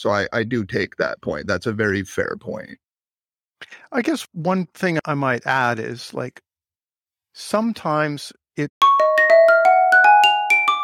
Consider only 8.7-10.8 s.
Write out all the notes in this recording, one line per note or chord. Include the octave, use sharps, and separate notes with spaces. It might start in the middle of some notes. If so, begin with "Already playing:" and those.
C#6
D#5
A#6
E5
F6
F#5
F#6
G#5
F7
D7
D6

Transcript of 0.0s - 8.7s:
So I, I do take that point. That's a very fair point. I guess one thing I might add is like sometimes